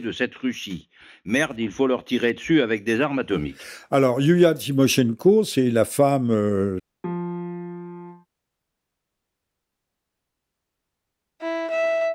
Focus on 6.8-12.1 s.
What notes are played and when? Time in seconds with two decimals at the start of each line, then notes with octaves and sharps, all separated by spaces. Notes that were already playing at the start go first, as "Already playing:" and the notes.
7.04 F3
11.41 E4
11.71 E5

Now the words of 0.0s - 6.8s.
de cette Russie merde, il faut leur tirer dessus avec des armes atomiques. Alors, Yulia Timoshenko, c'est la femme, euh,